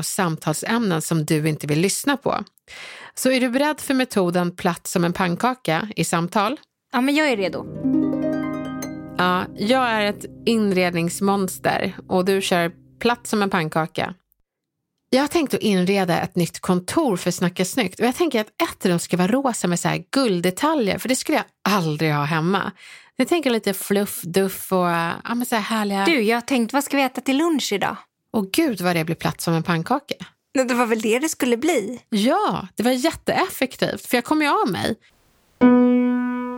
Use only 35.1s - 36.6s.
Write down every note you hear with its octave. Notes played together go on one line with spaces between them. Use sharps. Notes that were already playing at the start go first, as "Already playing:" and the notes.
B3